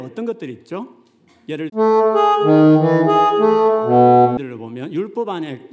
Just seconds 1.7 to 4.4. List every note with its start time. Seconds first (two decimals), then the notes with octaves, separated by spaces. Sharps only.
1.75 A3
2.14 G#4
2.43 D#3
2.78 E3
3.07 G#4
3.39 A3
3.83 B2